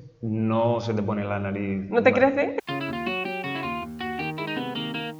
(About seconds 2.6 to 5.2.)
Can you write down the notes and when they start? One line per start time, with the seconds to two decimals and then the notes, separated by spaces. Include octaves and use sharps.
2.69 C#3 F4
2.81 E4
2.88 D#2 F4
3.06 F#3 F#4
3.25 F#3 G4
3.44 C#3 F#4
3.56 E4
3.63 D#2 F4
3.81 D#2
4.01 D#2 F#4
4.19 D#3 G4
4.38 G#3 E4
4.47 D#4
4.56 C3 B3
4.75 D#3 A#3
4.94 D#3 A#3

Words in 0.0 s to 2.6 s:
no se te pone la nariz. ¿No te crece?